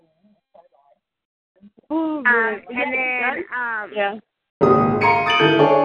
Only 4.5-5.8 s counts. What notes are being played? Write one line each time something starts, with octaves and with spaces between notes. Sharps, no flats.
G#1 C#2 A#2 G#3 D#6
F5 A#5 C6 G#6 C#7 D#7
D#6 A6 D7 D#7 F#7
D#3 E4 A4 G6
D4 G#4 A4 C#5 D5